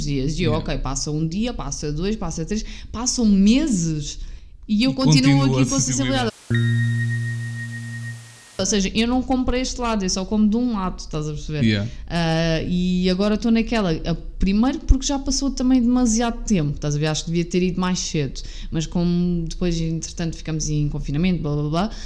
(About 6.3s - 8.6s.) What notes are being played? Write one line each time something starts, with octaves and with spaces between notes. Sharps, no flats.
A#2 A#6